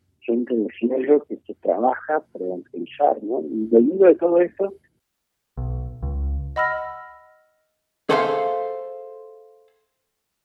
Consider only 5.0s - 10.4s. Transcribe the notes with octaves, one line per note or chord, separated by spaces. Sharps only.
B1
C#2
D#5 F#5 B5 E6 F6 A#6
G#4 A4 C5 E5 F5